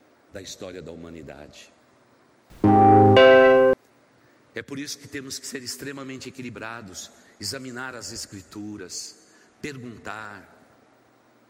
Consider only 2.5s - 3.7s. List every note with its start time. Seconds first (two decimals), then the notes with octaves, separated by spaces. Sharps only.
2.64 G#2 C3 G4
3.17 C5 E5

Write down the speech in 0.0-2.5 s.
da história da humanidade.